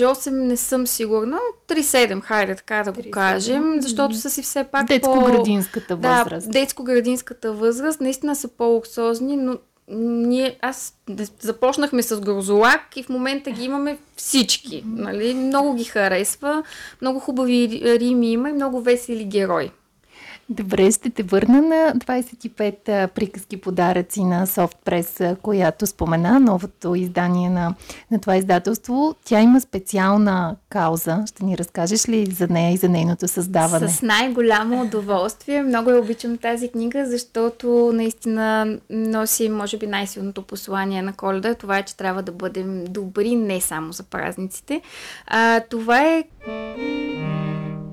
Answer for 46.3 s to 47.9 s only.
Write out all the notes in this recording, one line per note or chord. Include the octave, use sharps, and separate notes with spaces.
A3 D5
C4 D4 A#4
D#3 G3